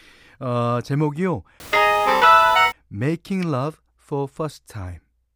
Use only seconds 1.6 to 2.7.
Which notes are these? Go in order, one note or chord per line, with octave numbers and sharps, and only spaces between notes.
G#4 D#5 A#5
G3 C4 A4
B4 E5 A5 B5
F#5 A#5